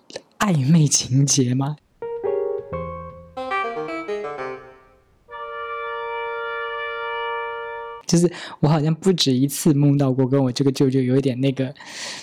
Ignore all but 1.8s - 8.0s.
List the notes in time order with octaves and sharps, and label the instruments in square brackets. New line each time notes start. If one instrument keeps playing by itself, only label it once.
[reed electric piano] A#4
G4 G#4 A#4 C#5
E2 C5 C#6
[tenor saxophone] C4
G4
A#3
D#3
E4
G#3
D3
C3
[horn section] A#4 D5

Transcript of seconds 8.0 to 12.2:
就是我好像不止一次梦到过，跟我这个舅舅有点那个